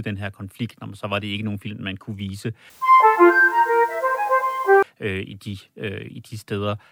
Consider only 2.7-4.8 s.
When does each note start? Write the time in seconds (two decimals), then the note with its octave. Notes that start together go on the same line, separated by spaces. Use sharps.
2.82 C6
3.01 A4
3.17 F4
3.30 G6
3.50 A#5
3.66 A#4
3.89 E5
4.01 C5
4.16 G#5
4.28 C5
4.41 C6
4.66 G4